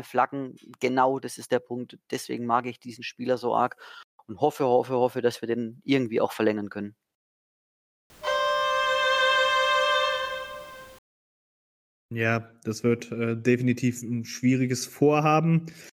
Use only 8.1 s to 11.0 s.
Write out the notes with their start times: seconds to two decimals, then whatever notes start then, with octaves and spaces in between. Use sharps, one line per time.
8.24 C5 D5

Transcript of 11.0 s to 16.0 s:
Ja, das wird äh, definitiv ein schwieriges Vorhaben.